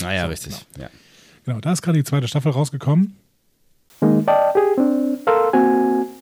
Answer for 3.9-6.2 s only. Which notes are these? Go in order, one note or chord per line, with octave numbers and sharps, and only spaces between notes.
D#3 G#3 A#3 D#4
D5 D#5 G5 A5
G4 G#4
C4 D4
A4 A#4 F5 C6 E6
A#3 C4 F#4 G#5